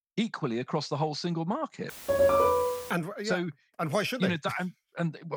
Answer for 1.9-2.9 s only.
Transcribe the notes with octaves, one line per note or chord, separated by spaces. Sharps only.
C#5
C#5
D6
B4